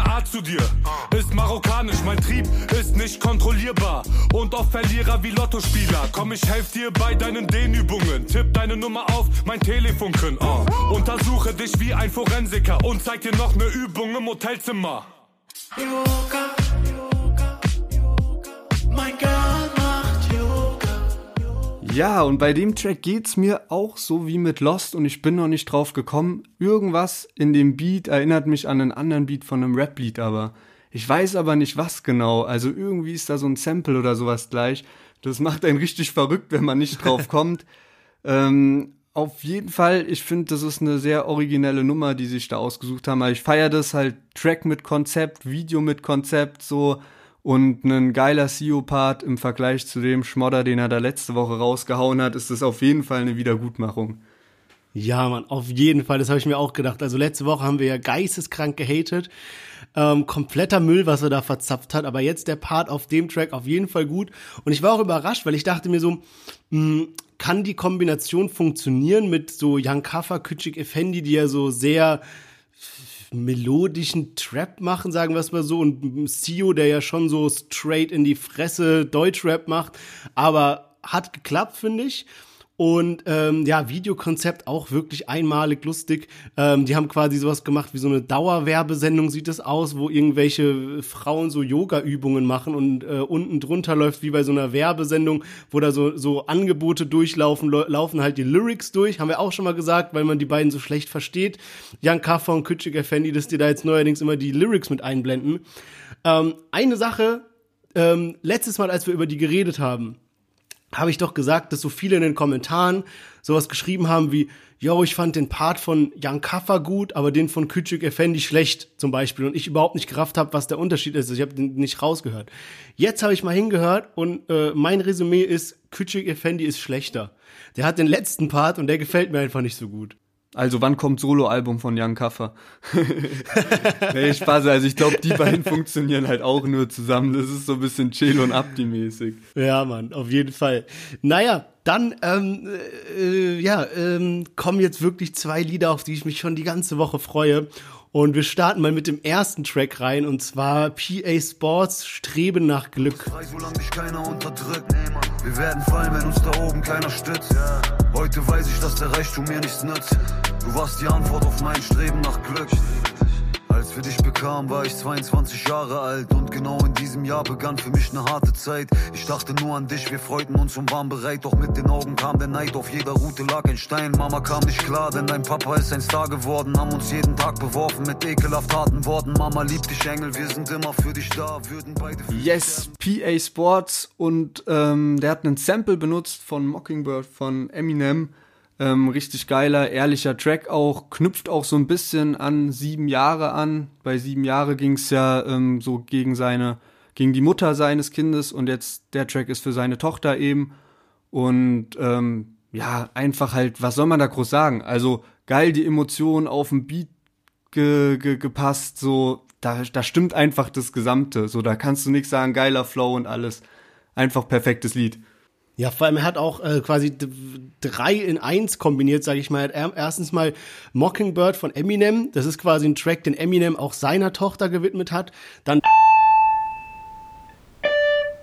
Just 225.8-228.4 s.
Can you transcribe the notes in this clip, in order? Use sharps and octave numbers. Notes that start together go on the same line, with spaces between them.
A5
D5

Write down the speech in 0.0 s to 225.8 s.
Art zu dir ist marokkanisch, mein Trieb ist nicht kontrollierbar und auf Verlierer wie Lottospieler. Komm, ich helf dir bei deinen Dehnübungen, tipp deine Nummer auf mein Telefunken. Oh. Untersuche dich wie ein Forensiker und zeig dir noch eine Übung im Hotelzimmer. Yoga. Ja, und bei dem Track geht's mir auch so wie mit Lost und ich bin noch nicht drauf gekommen. Irgendwas in dem Beat erinnert mich an einen anderen Beat von einem Rap-Lied, aber ich weiß aber nicht was genau. Also irgendwie ist da so ein Sample oder sowas gleich. Das macht einen richtig verrückt, wenn man nicht drauf kommt. ähm, auf jeden Fall, ich finde, das ist eine sehr originelle Nummer, die sich da ausgesucht haben. Aber ich feiere das halt Track mit Konzept, Video mit Konzept, so und ein geiler CEO-Part im Vergleich zu dem Schmodder, den er da letzte Woche rausgehauen hat, ist das auf jeden Fall eine Wiedergutmachung. Ja, man, auf jeden Fall, das habe ich mir auch gedacht. Also letzte Woche haben wir ja geisteskrank gehatet. Ähm, kompletter Müll, was er da verzapft hat. Aber jetzt der Part auf dem Track auf jeden Fall gut. Und ich war auch überrascht, weil ich dachte mir so, mh, hm, kann die Kombination funktionieren mit so Jan Kaffer, Küçük Effendi, die ja so sehr melodischen Trap machen, sagen wir es mal so, und Sio, der ja schon so straight in die Fresse Deutschrap macht, aber hat geklappt, finde ich. Und ähm, ja, Videokonzept auch wirklich einmalig lustig. Ähm, die haben quasi sowas gemacht wie so eine Dauerwerbesendung sieht es aus, wo irgendwelche Frauen so Yoga-Übungen machen und äh, unten drunter läuft wie bei so einer Werbesendung, wo da so, so Angebote durchlaufen, laufen halt die Lyrics durch. Haben wir auch schon mal gesagt, weil man die beiden so schlecht versteht. Jan Kaffer und Küçük Effendi, dass die da jetzt neuerdings immer die Lyrics mit einblenden. Ähm, eine Sache, ähm, letztes Mal, als wir über die geredet haben, habe ich doch gesagt, dass so viele in den Kommentaren sowas geschrieben haben wie, yo, ich fand den Part von Jan Kaffer gut, aber den von Küçük Effendi schlecht zum Beispiel und ich überhaupt nicht gerafft habe, was der Unterschied ist. Ich habe den nicht rausgehört. Jetzt habe ich mal hingehört und äh, mein Resümee ist, Küçük Effendi ist schlechter. Der hat den letzten Part und der gefällt mir einfach nicht so gut. Also wann kommt Soloalbum von Jan Kaffer? nee, Spaß, also ich glaube, die beiden funktionieren halt auch nur zusammen. Das ist so ein bisschen Chill und Abdi-mäßig. Ja, Mann, auf jeden Fall. Naja, dann ähm, äh, ja, ähm, kommen jetzt wirklich zwei Lieder, auf die ich mich schon die ganze Woche freue. Und wir starten mal mit dem ersten Track rein und zwar PA Sports Streben nach Glück. Wir werden fallen, wenn uns da oben keiner stützt. Heute weiß ich, dass der Reichtum mir nichts nützt. Du warst die Antwort auf mein Streben nach Glück. Als wir dich bekamen, war ich 22 Jahre alt und genau in diesem Jahr begann für mich eine harte Zeit. Ich dachte nur an dich, wir freuten uns und waren bereit, doch mit den Augen kam der Neid. Auf jeder Route lag ein Stein. Mama kam nicht klar, denn dein Papa ist ein Star geworden. Haben uns jeden Tag beworfen mit ekelhaft harten Worten. Mama liebt dich, Engel, wir sind immer für dich da. Würden beide für Yes, PA Sports und ähm, der hat einen Sample benutzt von Mockingbird von Eminem. Ähm, richtig geiler, ehrlicher Track auch, knüpft auch so ein bisschen an sieben Jahre an. Bei sieben Jahre ging's ja ähm, so gegen seine, gegen die Mutter seines Kindes und jetzt der Track ist für seine Tochter eben. Und ähm, ja, einfach halt, was soll man da groß sagen? Also geil die Emotionen auf den Beat ge, ge, gepasst, so, da, da stimmt einfach das Gesamte. So, da kannst du nichts sagen, geiler Flow und alles. Einfach perfektes Lied. Ja, vor allem er hat auch äh, quasi drei in eins kombiniert, sage ich mal. Er hat erstens mal Mockingbird von Eminem, das ist quasi ein Track, den Eminem auch seiner Tochter gewidmet hat. Dann